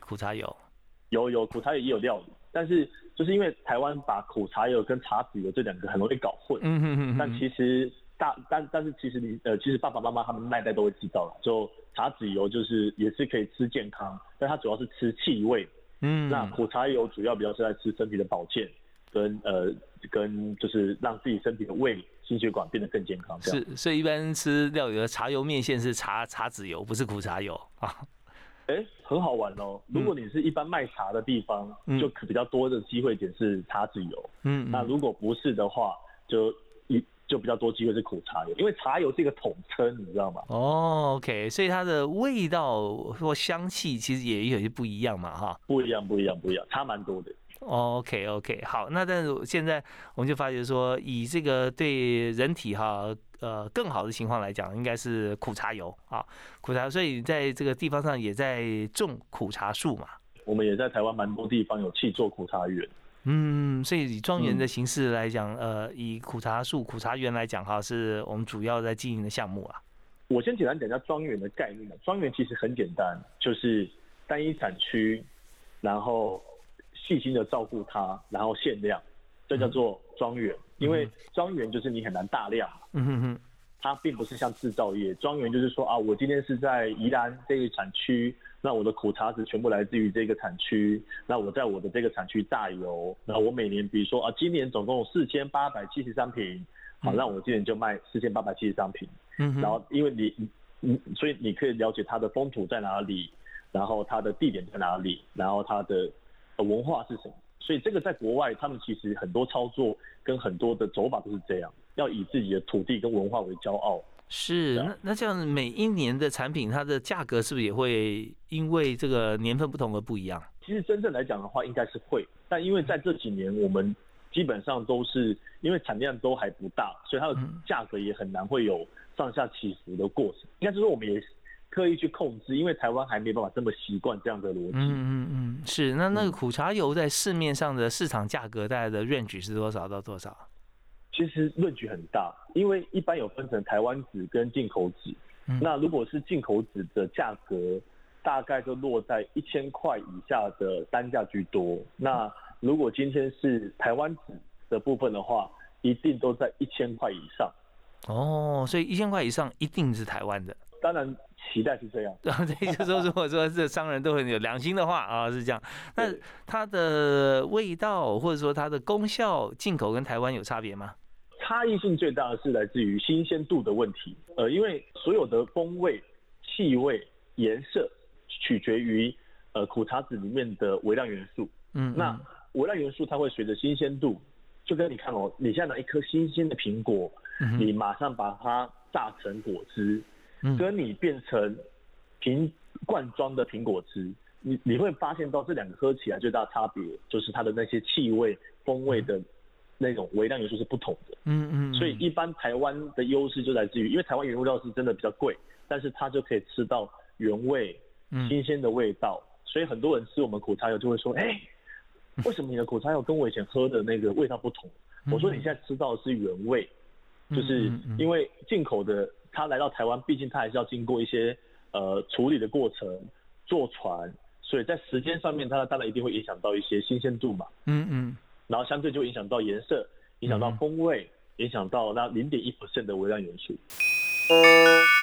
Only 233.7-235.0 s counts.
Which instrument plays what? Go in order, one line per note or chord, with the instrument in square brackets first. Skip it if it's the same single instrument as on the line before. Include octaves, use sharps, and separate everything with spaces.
[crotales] D#7
[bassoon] E3 [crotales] F7
[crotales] D6 A6 C#7
F#6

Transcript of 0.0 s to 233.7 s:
苦茶油有有苦茶油也有料理，但是。就是因为台湾把苦茶油跟茶籽油这两个很容易搞混，嗯嗯嗯，但其实大但但是其实你呃其实爸爸妈妈他们那代都会知道了，就茶籽油就是也是可以吃健康，但它主要是吃气味，嗯，那苦茶油主要比较是在吃身体的保健跟呃跟就是让自己身体的胃、心血管变得更健康。是，所以一般吃料理的茶油面线是茶茶籽油，不是苦茶油啊。哎，很好玩哦。如果你是一般卖茶的地方，就比较多的机会点是茶籽油。嗯，那如果不是的话，就一就比较多机会是苦茶油，因为茶油是一个统称，你知道吗？哦，OK，所以它的味道或香气其实也有些不一样嘛，哈。不一样，不一样，不一样，差蛮多的。OK，OK，好，那但是现在 我们就发觉说，以这个对人体哈。呃，更好的情况来讲，应该是苦茶油啊，苦茶，所以在这个地方上也在种苦茶树嘛。我们也在台湾蛮多地方有去做苦茶园。嗯，所以以庄园的形式来讲，呃，以苦茶树、苦茶园来讲哈，是我们主要在经营的项目啊。我先简单讲一下庄园的概念。庄园其实很简单，就是单一产区，然后细心的照顾它，然后限量，这叫做庄园。因为庄园就是你很难大量，嗯哼哼，它并不是像制造业，庄园就是说啊，我今天是在宜兰这个产区，那我的苦茶籽全部来自于这个产区，那我在我的这个产区榨油，那我每年比如说啊，今年总共四千八百七十三瓶，好，那我今年就卖四千八百七十三瓶，嗯然后因为你你所以你可以了解它的风土在哪里，然后它的地点在哪里，然后它的文化是什么。所以这个在国外，他们其实很多操作跟很多的走法都是这样，要以自己的土地跟文化为骄傲。是，那那这样每一年的产品，它的价格是不是也会因为这个年份不同而不一样？其实真正来讲的话，应该是会，但因为在这几年，我们基本上都是因为产量都还不大，所以它的价格也很难会有上下起伏的过程。应该是说，我们也。刻意去控制，因为台湾还没办法这么习惯这样的逻辑。嗯嗯嗯，是。那那个苦茶油在市面上的市场价格大概的 range 是多少到多少？其实 range 很大，因为一般有分成台湾纸跟进口纸。那如果是进口纸的价格，大概就落在一千块以下的单价居多。那如果今天是台湾纸的部分的话，一定都在一千块以上。哦，所以一千块以上一定是台湾的。当然。期待是这样，然后这就说， 如果说这商人都很有良心的话啊，是这样。那它的味道或者说它的功效，进口跟台湾有差别吗？差异性最大的是来自于新鲜度的问题。呃，因为所有的风味、气味、颜色取决于呃苦茶籽里面的微量元素。嗯，那微量元素它会随着新鲜度，就跟你看哦，你现在拿一颗新鲜的苹果，你马上把它榨成果汁。跟你变成瓶罐装的苹果汁，你你会发现到这两个喝起来最大差别就是它的那些气味、风味的那种微量元素是不同的。嗯嗯。所以一般台湾的优势就来自于，因为台湾原物料是真的比较贵，但是它就可以吃到原味、新鲜的味道。所以很多人吃我们苦茶油就会说：“哎，为什么你的苦茶油跟我以前喝的那个味道不同？”我说：“你现在吃到的是原味，就是因为进口的。”他来到台湾，毕竟他还是要经过一些呃处理的过程，坐船，所以在时间上面，它当然一定会影响到一些新鲜度嘛。嗯嗯。然后相对就影响到颜色，影响到风味，影响到那零点一 percent 的微量元素。